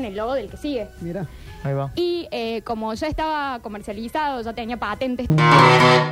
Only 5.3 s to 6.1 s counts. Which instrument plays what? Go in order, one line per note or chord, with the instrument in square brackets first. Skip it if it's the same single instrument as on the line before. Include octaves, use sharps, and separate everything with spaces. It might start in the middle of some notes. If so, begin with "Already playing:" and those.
Already playing: [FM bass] D#3
[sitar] A#2
C#3
B2
B2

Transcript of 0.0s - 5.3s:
el logo del que sigue. Mira. Ahí va. Y eh, como ya estaba comercializado, ya tenía patentes,